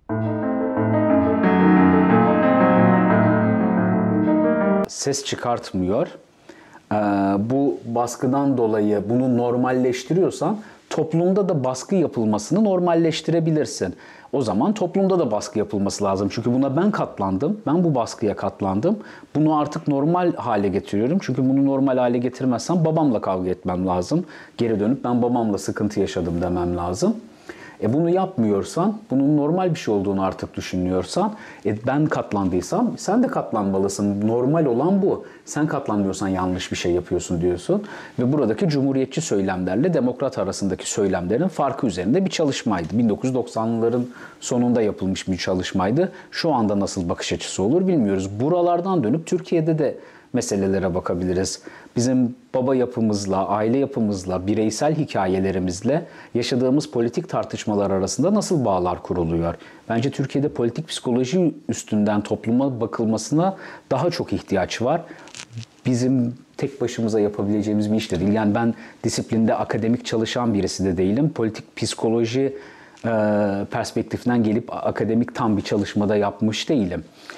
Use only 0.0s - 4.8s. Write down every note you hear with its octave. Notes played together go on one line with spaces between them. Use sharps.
A2
D#4
C4
A3
A2
D#4
F#2
A3
F#3
D#3
F#2
A3
A#2
D#4
C4
F#3
A#2
D#4
A2
A2
C4
F#3
A2
A2
D#3
D#4
A#3
G3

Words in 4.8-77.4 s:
ses çıkartmıyor. Ee, bu baskıdan dolayı bunu normalleştiriyorsan toplumda da baskı yapılmasını normalleştirebilirsin. O zaman toplumda da baskı yapılması lazım. Çünkü buna ben katlandım. Ben bu baskıya katlandım. Bunu artık normal hale getiriyorum. Çünkü bunu normal hale getirmezsem babamla kavga etmem lazım. Geri dönüp ben babamla sıkıntı yaşadım demem lazım. E bunu yapmıyorsan, bunun normal bir şey olduğunu artık düşünüyorsan, e ben katlandıysam sen de katlanmalısın. Normal olan bu. Sen katlanmıyorsan yanlış bir şey yapıyorsun diyorsun. Ve buradaki cumhuriyetçi söylemlerle demokrat arasındaki söylemlerin farkı üzerinde bir çalışmaydı. 1990'ların sonunda yapılmış bir çalışmaydı. Şu anda nasıl bakış açısı olur bilmiyoruz. Buralardan dönüp Türkiye'de de meselelere bakabiliriz. Bizim baba yapımızla, aile yapımızla, bireysel hikayelerimizle yaşadığımız politik tartışmalar arasında nasıl bağlar kuruluyor? Bence Türkiye'de politik psikoloji üstünden topluma bakılmasına daha çok ihtiyaç var. Bizim tek başımıza yapabileceğimiz bir iş de değil. Yani ben disiplinde akademik çalışan birisi de değilim. Politik psikoloji perspektifinden gelip akademik tam bir çalışmada yapmış değilim.